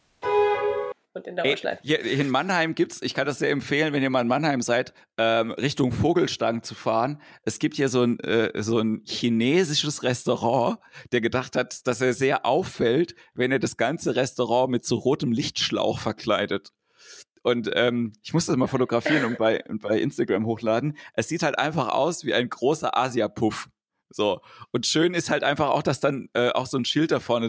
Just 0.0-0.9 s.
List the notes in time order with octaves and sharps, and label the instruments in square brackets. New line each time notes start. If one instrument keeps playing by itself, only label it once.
[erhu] G#4 [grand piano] B4
[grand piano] C#5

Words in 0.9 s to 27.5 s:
und in Dauerschleife. Hier in Mannheim gibt's, ich kann das sehr empfehlen, wenn ihr mal in Mannheim seid, ähm, Richtung Vogelstang zu fahren. Es gibt hier so ein, äh, so ein chinesisches Restaurant, der gedacht hat, dass er sehr auffällt, wenn er das ganze Restaurant mit so rotem Lichtschlauch verkleidet. Und ähm, ich muss das mal fotografieren und bei, und bei Instagram hochladen. Es sieht halt einfach aus wie ein großer Asia-Puff. So. Und schön ist halt einfach auch, dass dann äh, auch so ein Schild da vorne